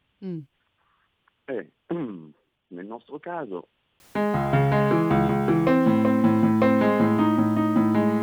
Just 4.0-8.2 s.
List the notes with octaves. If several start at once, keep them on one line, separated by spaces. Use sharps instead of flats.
G#3
C#2
C#3
G#3
E3
C#2
C#2
E3
C4
A2
C4
A2
A2
C4
G#3
A2
D#4
A2
D#4
A2
G#3